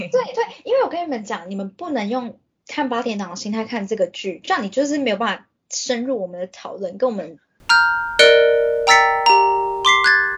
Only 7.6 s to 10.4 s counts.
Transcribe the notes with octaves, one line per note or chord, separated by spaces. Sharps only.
A#5 F6 G6
A#4 D5 D#5 F#6 C#7 D7
G5 A#5 E6 A6 B6 C#7
G4 A#5
C6 D6 B6 C7
F#6 G#6 A6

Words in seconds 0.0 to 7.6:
对对，因为我跟你们讲，你们不能用看八点档的心态看这个剧，这样你就是没有办法深入我们的讨论，跟我们